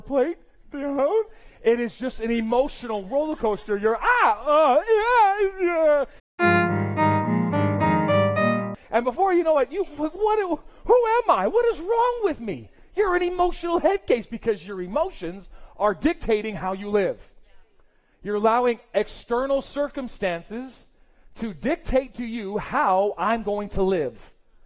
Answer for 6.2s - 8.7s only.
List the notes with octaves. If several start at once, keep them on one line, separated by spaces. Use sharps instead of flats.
G2 F3 G#3 F4
G#2 D#3 G3
G#2 D#3 G3 D#4
A#2 F3 G#3
G#2 D#3 G3 D4
F2 D#3 G#3 D#4
G#2 G3 D5
A#2 G3 D#5